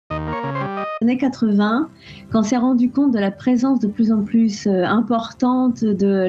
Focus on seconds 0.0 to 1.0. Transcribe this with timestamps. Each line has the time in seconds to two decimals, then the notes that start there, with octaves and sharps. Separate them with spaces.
0.10 D#2 D#5
0.28 A#3 C#5
0.43 C#3
0.55 C5
0.61 G3
0.77 D#5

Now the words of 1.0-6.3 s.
années 80, quand on s'est rendu compte de la présence de plus en plus euh, importante de